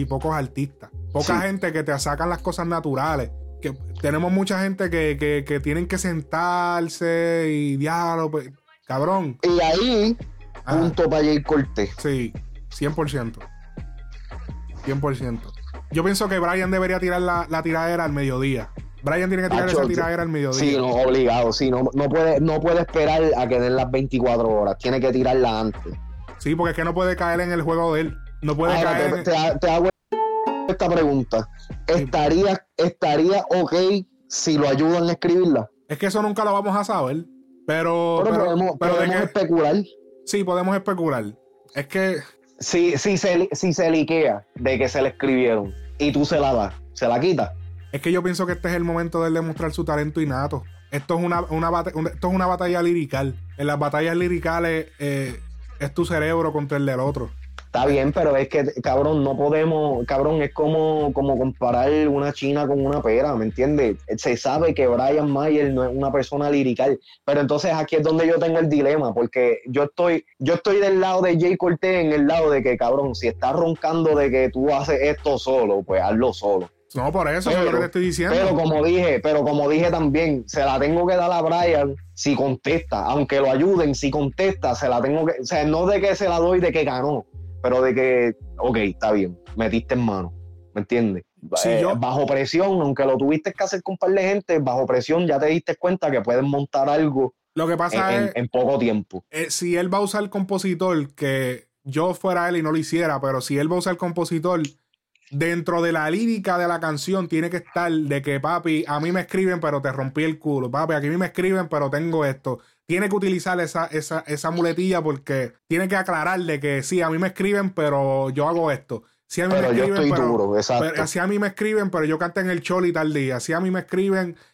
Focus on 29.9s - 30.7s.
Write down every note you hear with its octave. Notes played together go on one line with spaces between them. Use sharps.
A4
C#4 A#5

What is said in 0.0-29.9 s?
y pocos artistas. Poca Sí. gente que te sacan las cosas naturales. Que tenemos mucha gente que, que, que tienen que sentarse y diálogo. pues, cabrón. Y ahí, Ajá. punto para Jay Cortés. Sí, 100%. 100%. Yo pienso que Brian debería tirar la, la tiradera al mediodía. Brian tiene que tirar Acho, esa tiradera al mediodía. Sí, no, obligado, sí, no, no, puede, no puede esperar a que den las 24 horas, tiene que tirarla antes. Sí, porque es que no puede caer en el juego de él. No puede Ahora, caer te, en- te ha- te hago